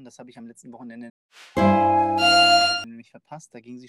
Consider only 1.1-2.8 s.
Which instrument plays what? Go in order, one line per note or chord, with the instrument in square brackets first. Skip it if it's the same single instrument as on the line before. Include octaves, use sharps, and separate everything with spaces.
[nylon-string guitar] G2 E4 C5 [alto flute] G#5
[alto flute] F5 [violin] F6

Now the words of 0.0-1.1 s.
Das habe ich am letzten Wochenende